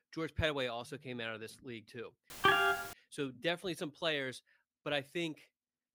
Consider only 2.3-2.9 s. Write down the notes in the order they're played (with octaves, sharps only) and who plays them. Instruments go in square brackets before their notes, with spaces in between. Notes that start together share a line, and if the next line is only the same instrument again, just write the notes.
[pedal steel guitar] G4
G#5
F5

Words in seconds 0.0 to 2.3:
George Pettaway also came out of this league too,